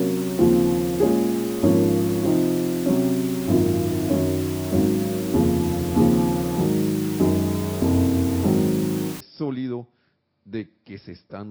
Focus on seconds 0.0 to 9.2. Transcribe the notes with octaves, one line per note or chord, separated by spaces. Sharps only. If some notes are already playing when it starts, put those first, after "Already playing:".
Already playing: C3 F#3 A#3 C#4
D#2 C#3 F3 C4 F4
A#2 G#3 C#4 F4 G#4
G#1 G#2 F3 A#3 C#4
C3 F3 C4 D#4
C3 F#3 C#4
G#1 F#2 D#3 A#3 F4
F#2 D#3 F#3 C#4
G#1 G#2 F#3 C#4
F1 D#2 C#3 F3
D#2 C#3 F3 C4
G#2 D#3 F#3
F#2 D#3 G#3 D#4 G#4
F#1 F2 C3
G#2 D#3 F#3 C4